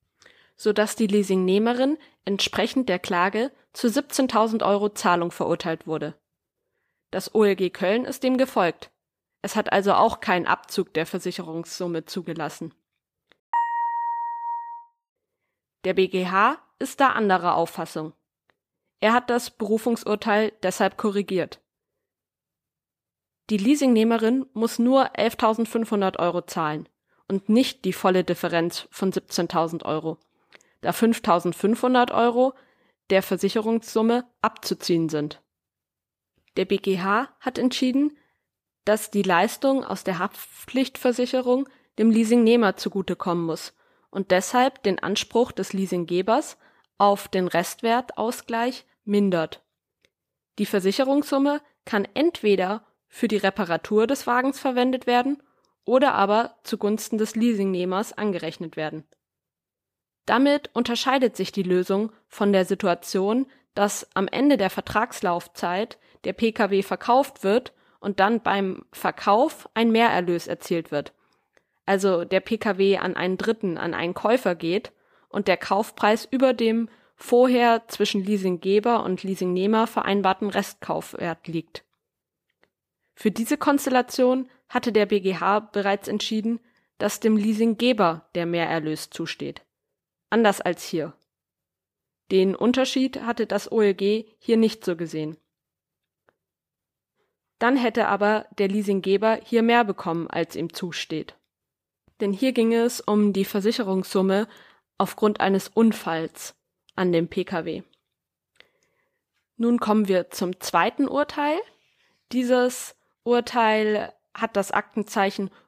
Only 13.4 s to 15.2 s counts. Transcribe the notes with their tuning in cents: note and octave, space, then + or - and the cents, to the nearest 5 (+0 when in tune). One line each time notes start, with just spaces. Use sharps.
A#5 +15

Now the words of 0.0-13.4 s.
so dass die Leasingnehmerin entsprechend der Klage zu 17.000 Euro Zahlung verurteilt wurde. Das OLG Köln ist dem gefolgt. Es hat also auch keinen Abzug der Versicherungssumme zugelassen.